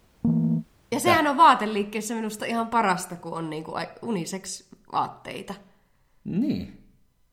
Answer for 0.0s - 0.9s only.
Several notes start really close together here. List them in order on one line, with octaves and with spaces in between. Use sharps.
A#3 E3 A3